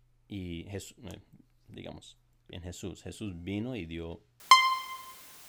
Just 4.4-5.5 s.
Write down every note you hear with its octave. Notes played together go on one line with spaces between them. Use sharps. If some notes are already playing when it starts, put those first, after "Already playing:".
C6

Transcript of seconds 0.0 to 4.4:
y Jesús, eh, digamos, en Jesús, Jesús vino y dio